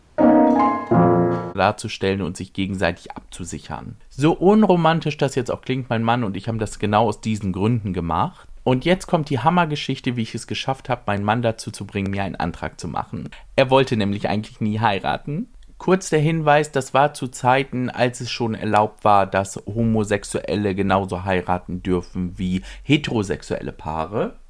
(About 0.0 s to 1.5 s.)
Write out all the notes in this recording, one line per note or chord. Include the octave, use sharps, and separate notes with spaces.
A#3 B3 C#4 D#4
G#5 C6
F2 A#2